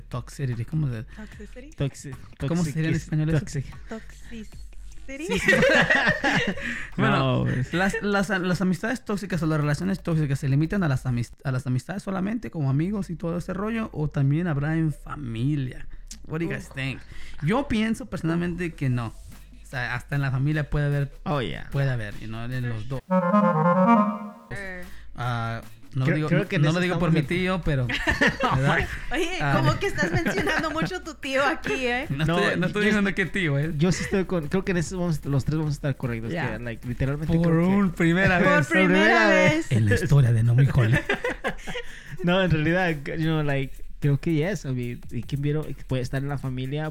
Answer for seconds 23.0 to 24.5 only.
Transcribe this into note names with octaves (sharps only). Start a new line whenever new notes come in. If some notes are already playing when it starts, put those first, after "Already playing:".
F#3
F3
G#3
F3
D#3
F3
F#3
A#3
G#3